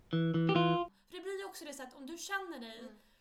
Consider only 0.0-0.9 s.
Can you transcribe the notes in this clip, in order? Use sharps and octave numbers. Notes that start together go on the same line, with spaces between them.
E3
E3
G4
E3 F4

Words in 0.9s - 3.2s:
För det blir ju också det så att om du känner dig